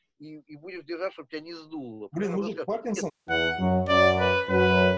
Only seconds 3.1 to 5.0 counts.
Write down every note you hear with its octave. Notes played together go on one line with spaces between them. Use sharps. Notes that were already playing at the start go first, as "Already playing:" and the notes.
E2 E3 F#5
F#2 F#3
F#2 F#3 D5
B4
F#2 F#3 B4